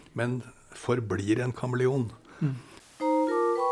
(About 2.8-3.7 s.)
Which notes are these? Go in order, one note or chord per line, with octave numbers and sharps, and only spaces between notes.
D#4 C5 A#5
F4 A#4 A5 D6
B4 G5 B5 C#6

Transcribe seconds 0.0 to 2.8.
men forblir en kameleon. Mm.